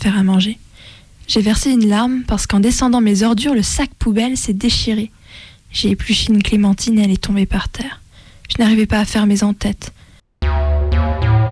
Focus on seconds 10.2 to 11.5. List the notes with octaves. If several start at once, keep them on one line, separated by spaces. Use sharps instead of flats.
D2
D#2
A2